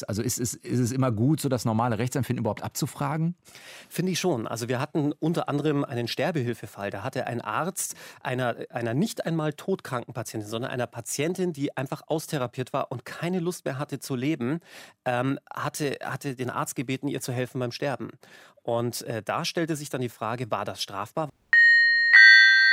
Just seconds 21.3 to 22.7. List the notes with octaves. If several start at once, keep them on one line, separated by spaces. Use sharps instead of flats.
A#6
G6 A#6 B6